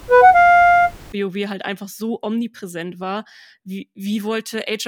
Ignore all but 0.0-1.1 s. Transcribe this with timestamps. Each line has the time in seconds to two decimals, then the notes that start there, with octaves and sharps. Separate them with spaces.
0.11 B4
0.23 F#5
0.35 F5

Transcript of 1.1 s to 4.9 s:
WoW halt einfach so omnipräsent war. Wie, wie wollte Age